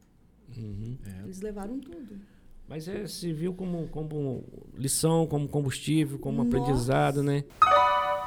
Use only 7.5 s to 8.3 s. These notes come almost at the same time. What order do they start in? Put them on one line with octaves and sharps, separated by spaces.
D#6 F#5 D5 B5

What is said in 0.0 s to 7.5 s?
Uhum. É. Eles levaram tudo. Mas é, se viu como, como lição, como combustível, como Nossa, aprendizado, né?